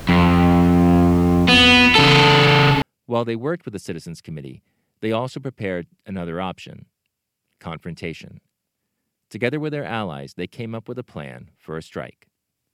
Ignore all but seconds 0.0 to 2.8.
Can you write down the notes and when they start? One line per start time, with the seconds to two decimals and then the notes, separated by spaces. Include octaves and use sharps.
0.09 F2
1.48 B3
1.95 C#3 A4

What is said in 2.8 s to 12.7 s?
while they worked with the Citizens Committee, they also prepared another option confrontation. Together with their allies, they came up with a plan for a strike.